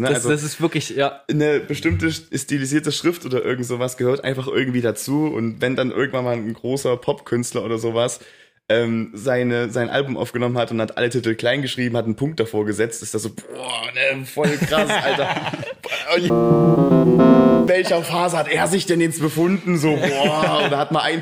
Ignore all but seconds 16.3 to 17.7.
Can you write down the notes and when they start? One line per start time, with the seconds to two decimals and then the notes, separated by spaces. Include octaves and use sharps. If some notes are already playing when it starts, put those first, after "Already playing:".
Already playing: A#2 E3
16.50 D#3
16.63 E3
16.76 C#3 F3
16.91 C3 E3
17.05 B2 F3
17.18 C3 A#3
17.30 B3
17.40 C4
17.50 E4